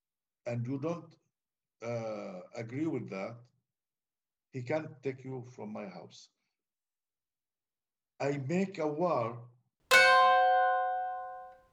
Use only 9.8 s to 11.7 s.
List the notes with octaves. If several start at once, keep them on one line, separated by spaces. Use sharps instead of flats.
C5 F#5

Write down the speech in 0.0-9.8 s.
and you don't uh, agree with that he can't take you from my house. I make a war